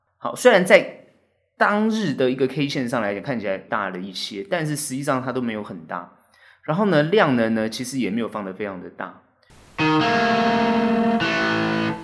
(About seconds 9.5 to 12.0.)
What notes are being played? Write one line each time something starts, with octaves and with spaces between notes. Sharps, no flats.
D#3
A3 A#3
E3 A3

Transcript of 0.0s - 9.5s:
好，虽然在 当日的一个 K 线上来讲看起来大了一些，但是实际上它都没有很大。然后呢，量能呢其实也没有放得非常的大。